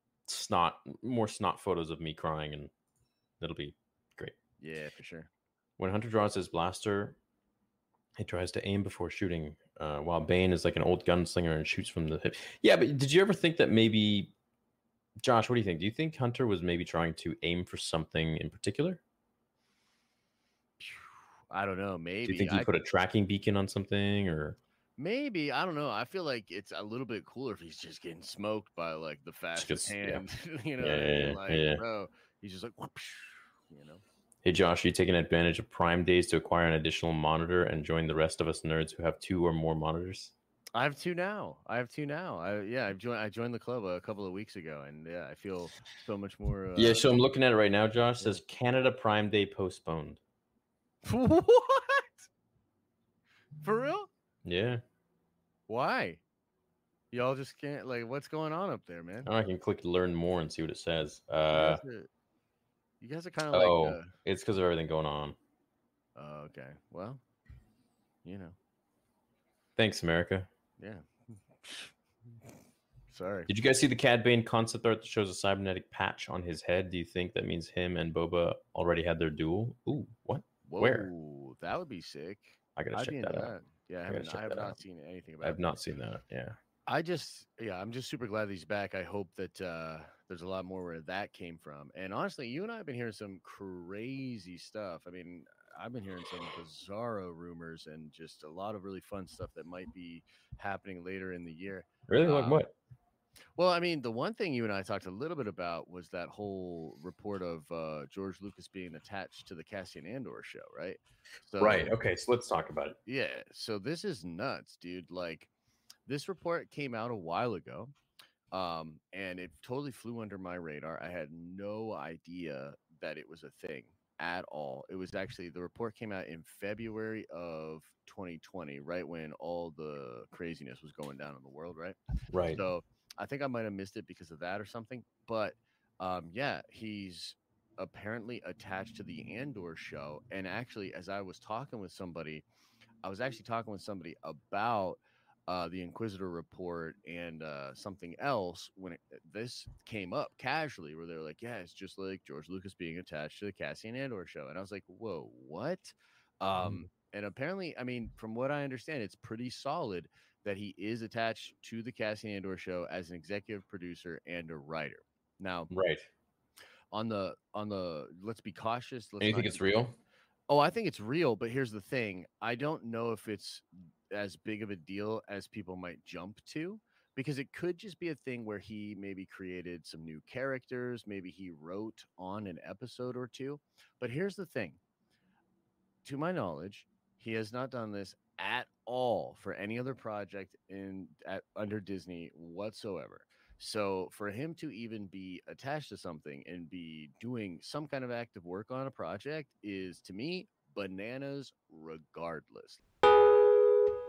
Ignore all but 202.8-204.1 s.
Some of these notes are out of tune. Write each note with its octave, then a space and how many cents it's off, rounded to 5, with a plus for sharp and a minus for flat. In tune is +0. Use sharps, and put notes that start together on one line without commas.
G#4 +0 B4 -5 G#5 +0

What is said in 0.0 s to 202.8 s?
snot, more snot photos of me crying, and it'll be great. Yeah, for sure. when Hunter draws his blaster. He tries to aim before shooting, uh, while Bane is like an old gunslinger and shoots from the hip. Yeah, but did you ever think that maybe, Josh? What do you think? Do you think Hunter was maybe trying to aim for something in particular? I don't know. Maybe Do you think he I- put a tracking beacon on something, or Maybe I don't know. I feel like it's a little bit cooler if he's just getting smoked by like the fastest gets- yeah. hand. you know, Yeah, what I mean? yeah, yeah, like yeah. bro, he's just like, you know. hey, Josh, are you taking advantage of Prime Days to acquire an additional monitor and join the rest of us nerds who have two or more monitors? I have two now. I have two now. I yeah, I've joined. I joined the club a couple of weeks ago, and yeah, I feel so much more. Uh, yeah, so I'm looking at it right now. Josh says Canada Prime Day postponed. what? For real? Yeah, Why? Y'all just can't like. What's going on up there, man? I can click learn more and see what it says. You Uh, guys are- you guys are kind of like. oh, uh, it's because of everything going on. Oh, okay. Well, you know, Thanks, America. yeah. Sorry. Did you guys see the Cad Bane concept art that shows a cybernetic patch on his head? Do you think that means him and Boba already had their duel? Ooh, what? where? That would be sick. I gotta I'd check that that. out. Yeah, I, I haven't, I have not out. seen anything about. I have not seen that. Yeah. I just, yeah, I'm just super glad he's back. I hope that uh, there's a lot more where that came from. And honestly, you and I have been hearing some crazy stuff. I mean, I've been hearing some bizarro rumors and just a lot of really fun stuff that might be happening later in the year. Really? Like Um, what? Well, I mean, the one thing you and I talked a little bit about was that whole report of uh, George Lucas being attached to the Cassian Andor show, right? So, right. Okay. So let's talk about it. Yeah. So this is nuts, dude. Like, this report came out a while ago, um, and it totally flew under my radar. I had no idea that it was a thing at all. It was actually the report came out in February of 2020, right when all the craziness was going down in the world, right? Right. So I think I might have missed it because of that or something. But um, yeah, he's apparently attached to the Andor show. And actually, as I was talking with somebody, I was actually talking with somebody about uh, the Inquisitor report and uh, something else when it, this came up casually, where they're like, "Yeah, it's just like George Lucas being attached to the Cassian Andor show," and I was like, "Whoa, what?" Um, and apparently, I mean, from what I understand, it's pretty solid that he is attached to the Cassian Andor show as an executive producer and a writer. Now, right. on the on the let's be cautious. Let's think it's real? Oh, I think it's real, but here's the thing. I don't know if it's as big of a deal as people might jump to because it could just be a thing where he maybe created some new characters, maybe he wrote on an episode or two. But here's the thing. To my knowledge, he has not done this at all for any other project in at under Disney whatsoever. So for him to even be attached to something and be doing some kind of active work on a project is to me bananas regardless.